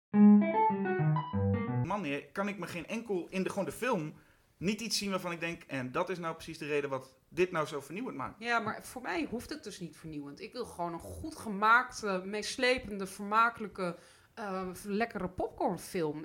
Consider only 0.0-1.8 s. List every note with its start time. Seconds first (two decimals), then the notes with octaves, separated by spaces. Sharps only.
0.14 G#3
0.41 E4
0.54 A4
0.70 G3
0.85 F#4
0.99 D#3
1.16 B5
1.33 G2
1.54 A#3
1.67 B2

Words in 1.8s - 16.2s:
man neer. Kan ik me geen enkel, in de, gewoon de film, niet iets zien waarvan ik denk, en dat is nou precies de reden wat dit nou zo vernieuwend maakt. Ja, maar voor mij hoeft het dus niet vernieuwend. Ik wil gewoon een goed gemaakte, meeslepende, vermakelijke, eh, lekkere popcornfilm.